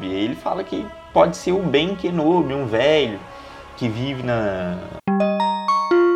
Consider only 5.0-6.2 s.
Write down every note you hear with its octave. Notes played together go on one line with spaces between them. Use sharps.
G3
D#5
A#5
C#6
F4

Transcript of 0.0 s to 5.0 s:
E ele fala que pode ser o Ben Kenobi, um velho que vive na,